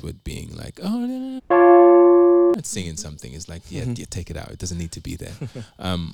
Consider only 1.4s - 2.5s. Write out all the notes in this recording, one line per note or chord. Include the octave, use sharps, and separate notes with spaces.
F4 C#5 F5 A5 D6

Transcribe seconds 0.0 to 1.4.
would. Being like, oh no, no,